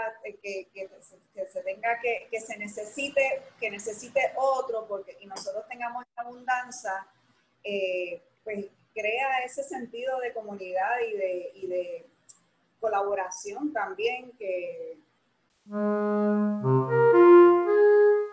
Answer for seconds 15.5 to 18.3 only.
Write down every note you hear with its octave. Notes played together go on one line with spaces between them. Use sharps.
G#3
C3
A#4
F4
G#4